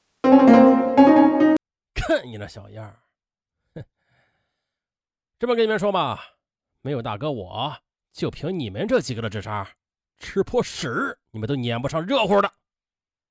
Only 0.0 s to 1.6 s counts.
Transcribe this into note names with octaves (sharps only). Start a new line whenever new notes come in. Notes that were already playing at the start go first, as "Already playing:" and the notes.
C4
C#4
C4
A#3
C4
C#4
D#4
C#4
D#4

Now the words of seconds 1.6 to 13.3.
看你那小样哼！这么跟你们说吧，没有大哥我，就凭你们这几个的智商，吃破屎你们都撵不上热乎的。